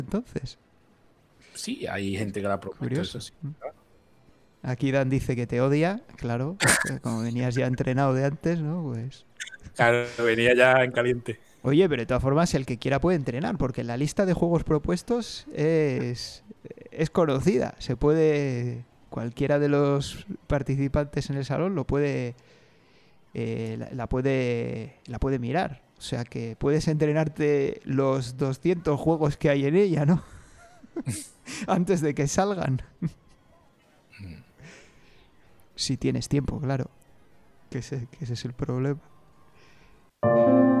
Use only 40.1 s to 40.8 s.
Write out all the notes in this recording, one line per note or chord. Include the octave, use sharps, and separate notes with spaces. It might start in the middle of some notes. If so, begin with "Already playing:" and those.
A#2 D5
C4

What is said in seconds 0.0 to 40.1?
Entonces. sí, hay gente que la ha propuesto, Curioso. eso sí. Aquí Dan dice que te odia, claro. eh, Como venías ya entrenado de antes, ¿no? Pues. Claro, venía ya en caliente. Oye, pero de todas formas, el que quiera puede entrenar, porque la lista de juegos propuestos es, es conocida. Se puede. Cualquiera de los participantes en el salón lo puede. eh, la, la puede. La puede mirar. O sea que puedes entrenarte los 200 juegos que hay en ella, ¿no? Antes de que salgan. Si tienes tiempo, claro. Que ese, que ese es el problema.